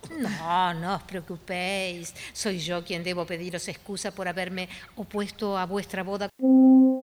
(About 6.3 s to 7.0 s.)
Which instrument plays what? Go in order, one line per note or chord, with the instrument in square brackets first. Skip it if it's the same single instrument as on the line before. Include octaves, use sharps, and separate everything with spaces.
[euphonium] C4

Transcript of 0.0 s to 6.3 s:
No, no os preocupéis. Soy yo quien debo pediros excusa por haberme opuesto a vuestra boda